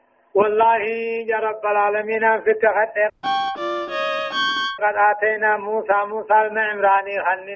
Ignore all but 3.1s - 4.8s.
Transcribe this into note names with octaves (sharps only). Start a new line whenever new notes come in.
G5 C#6
F4 D5
C#5 D#5
C#6 G6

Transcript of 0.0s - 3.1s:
والله يا رب العالمين في التغطي